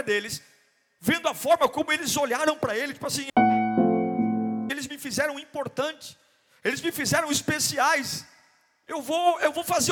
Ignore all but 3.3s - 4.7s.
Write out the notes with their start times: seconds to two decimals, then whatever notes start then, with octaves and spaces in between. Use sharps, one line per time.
3.37 A2 F#5
3.77 F3 A3 C4 F4
4.18 A2